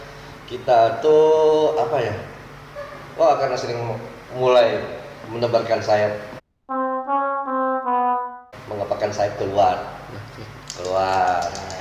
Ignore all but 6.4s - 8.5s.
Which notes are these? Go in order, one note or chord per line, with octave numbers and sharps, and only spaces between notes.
C4
C#4
C4
B3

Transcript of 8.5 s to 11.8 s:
mengepakkan sayap keluar. Keluar.